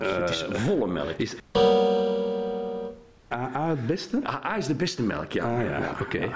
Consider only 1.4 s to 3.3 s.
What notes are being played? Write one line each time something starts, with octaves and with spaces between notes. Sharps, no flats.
F#3 G3 A#3 B3